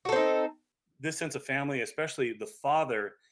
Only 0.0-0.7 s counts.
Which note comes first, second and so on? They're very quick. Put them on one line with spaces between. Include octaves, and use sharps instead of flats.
F#4 A4 C4 D#4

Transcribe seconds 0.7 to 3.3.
this sense of family, especially the father,